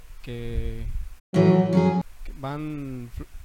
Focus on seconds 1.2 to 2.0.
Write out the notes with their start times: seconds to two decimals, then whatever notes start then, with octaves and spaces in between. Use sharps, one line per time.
1.34 A2 E3 F#3 A3
1.73 F#3 C#4 G#4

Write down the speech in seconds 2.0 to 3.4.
van